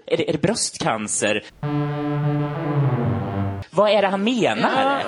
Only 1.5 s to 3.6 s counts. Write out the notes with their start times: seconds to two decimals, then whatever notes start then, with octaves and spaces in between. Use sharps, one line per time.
1.63 D3
2.23 D3
2.39 D3
2.54 E3
2.65 D3
2.75 C#3
2.85 B2
2.95 A#2
3.04 G2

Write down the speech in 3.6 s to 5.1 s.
Vad är det han menar?